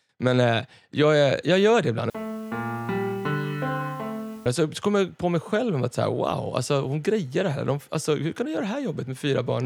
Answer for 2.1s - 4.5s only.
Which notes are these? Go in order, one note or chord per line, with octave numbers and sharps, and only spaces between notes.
A3
A#2
G3
D3
C4
A3